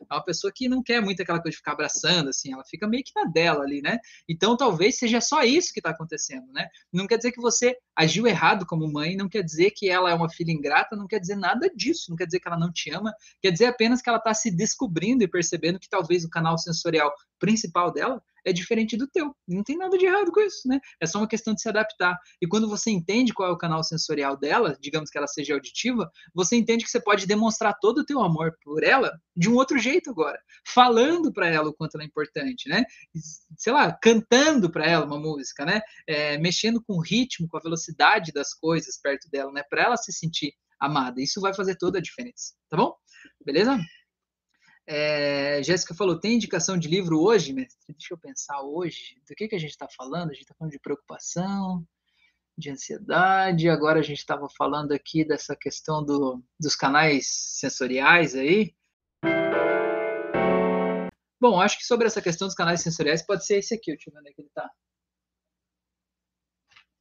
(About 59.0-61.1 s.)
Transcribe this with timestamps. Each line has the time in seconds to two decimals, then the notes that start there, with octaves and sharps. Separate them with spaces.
59.23 E3 G3 E4 G6 C7
59.51 E4 F4 G#4 A4 B4 D5
60.34 F#3 A3 C4 E5